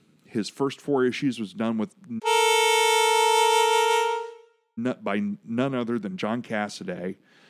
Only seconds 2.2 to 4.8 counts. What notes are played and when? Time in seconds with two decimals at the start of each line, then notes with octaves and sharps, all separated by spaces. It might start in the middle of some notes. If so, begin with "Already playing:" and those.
2.24 A4 A#4